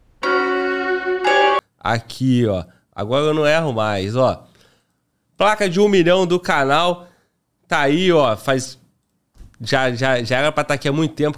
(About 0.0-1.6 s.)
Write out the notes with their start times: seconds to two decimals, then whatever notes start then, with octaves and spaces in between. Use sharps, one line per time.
0.23 C#4 F#4
1.24 G4 G#4 C#5 D5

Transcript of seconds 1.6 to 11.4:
Aqui, ó. Agora eu não erro mais, ó. Placa de um milhão do canal. Tá aí, ó. Faz. Já, já, já era pra estar aqui há muito tempo.